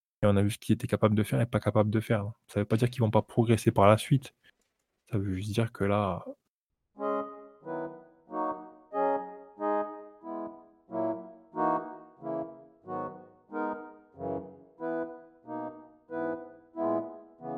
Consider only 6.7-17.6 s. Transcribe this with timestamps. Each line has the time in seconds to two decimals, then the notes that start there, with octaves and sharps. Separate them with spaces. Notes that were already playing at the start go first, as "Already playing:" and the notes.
6.97 G#3 C#4 G#4 D#5
7.63 D#3 F#3 B3 E4 B4
8.28 F#3 A#3 D#4 F#4
8.93 F#3 C#4 G#4 D#5
9.59 G#3 D#4 G#4 D#5
10.24 G#3 B3 E4
10.89 A#2 F#3 A#3 E4
11.54 E3 A#3 D#4 F#4
12.19 C#3 E3 A#3 E4
12.84 G#2 D#3 F#3 B3 F#4
13.50 G#3 B3 D#4 A#4
14.15 F#2 C#3 E3
14.80 E3 B3 E4 B4
15.45 B2 A#3 D#4
16.10 G#2 E3 B3 E4 B4
16.76 A#2 G#3 B3 E4
17.40 C#3 E3 B3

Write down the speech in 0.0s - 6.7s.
Et on a vu ce qu'ils étaient capables de faire et pas capables de faire. Ça veut pas dire qu'ils vont pas progresser par la suite. Ça veut juste dire que là,